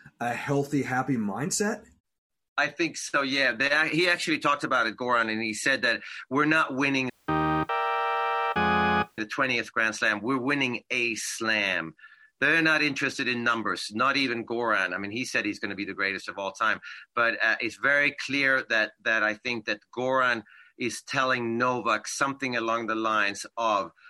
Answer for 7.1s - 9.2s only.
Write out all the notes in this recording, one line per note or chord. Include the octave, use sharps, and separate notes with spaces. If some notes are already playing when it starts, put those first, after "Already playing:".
D#2 D#4 G4
A#4 D5 E5 G5
F2 G#3 D5 F#5 G#5 D#6